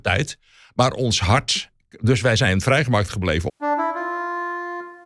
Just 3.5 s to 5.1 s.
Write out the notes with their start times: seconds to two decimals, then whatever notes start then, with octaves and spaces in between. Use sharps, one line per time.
3.61 D4
3.78 E4
3.95 F4